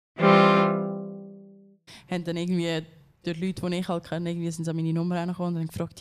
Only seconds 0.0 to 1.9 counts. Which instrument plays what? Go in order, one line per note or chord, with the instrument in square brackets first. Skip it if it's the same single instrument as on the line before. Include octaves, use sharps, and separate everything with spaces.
[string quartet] E3 G3 C4 F4